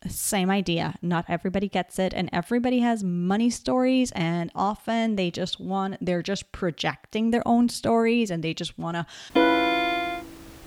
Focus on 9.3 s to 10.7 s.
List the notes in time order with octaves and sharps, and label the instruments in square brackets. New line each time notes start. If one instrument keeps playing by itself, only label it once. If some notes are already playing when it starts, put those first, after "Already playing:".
[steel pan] C#4 E4 B4 [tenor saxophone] F4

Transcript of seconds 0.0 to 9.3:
Same idea. Not everybody gets it, and everybody has money stories, and often they just want, they're just projecting their own stories and they just want to,